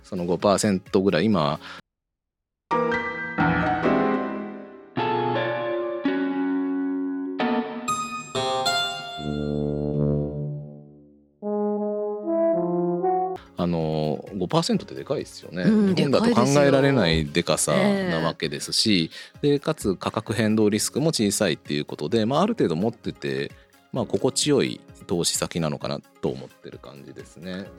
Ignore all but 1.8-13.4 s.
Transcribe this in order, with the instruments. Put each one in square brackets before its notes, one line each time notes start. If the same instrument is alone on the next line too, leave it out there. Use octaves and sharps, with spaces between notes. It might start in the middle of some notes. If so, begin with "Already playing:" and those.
[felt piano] E3 A#3 A#5 D6
G6 B6
A#1 E2
D#4 F#5
G#3 C4 D4 E4 F#4 G4
[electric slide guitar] B2 F4 G#4 A4
F4 C#5 D5
C#4 F#4
A#3 B3 A4 D#5 F#5
[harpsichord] D#6
C3
F5
[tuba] D2
D2
[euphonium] G#3
G#3
E4
F3
F#4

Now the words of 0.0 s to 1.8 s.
その5%ぐらい。今